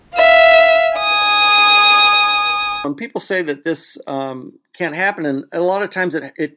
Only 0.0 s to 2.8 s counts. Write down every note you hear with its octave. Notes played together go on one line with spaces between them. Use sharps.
E5 F5
G#5 D#6